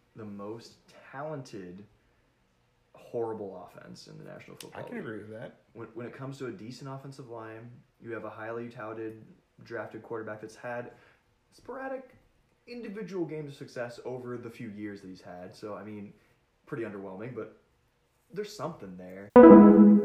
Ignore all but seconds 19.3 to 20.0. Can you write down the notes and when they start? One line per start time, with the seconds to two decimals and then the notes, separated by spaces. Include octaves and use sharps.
19.36 B3
19.43 E4
19.50 G#3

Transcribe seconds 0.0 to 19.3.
the most talented, horrible offense in the National Football league. I can League. agree with that. when, when it comes to a decent offensive line, you have a highly touted drafted quarterback that's had sporadic individual games of success over the few years that he's had. So, I mean, pretty underwhelming, but there's something there.